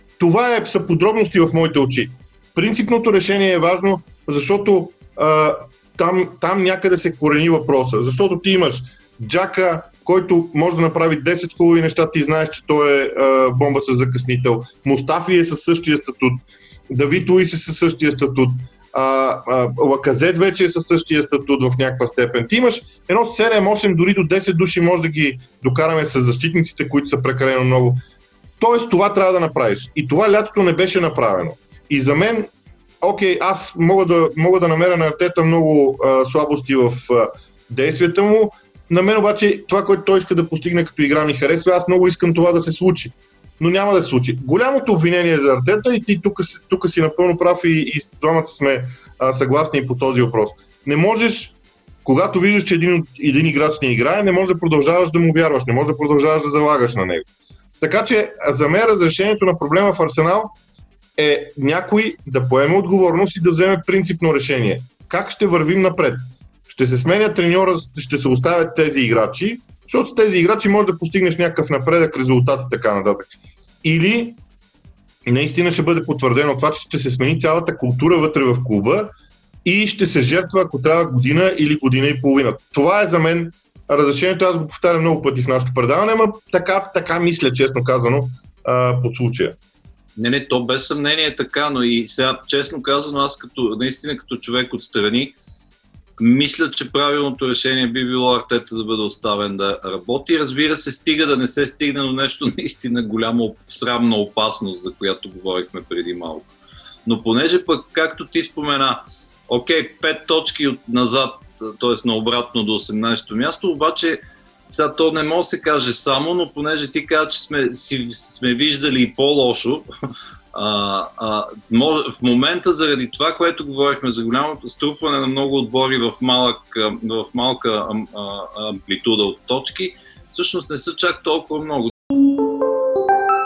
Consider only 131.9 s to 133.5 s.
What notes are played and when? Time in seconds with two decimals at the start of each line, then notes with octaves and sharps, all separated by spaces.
132.10 C#4
132.38 A4
132.62 C5
132.96 G4
133.09 G5
133.29 E6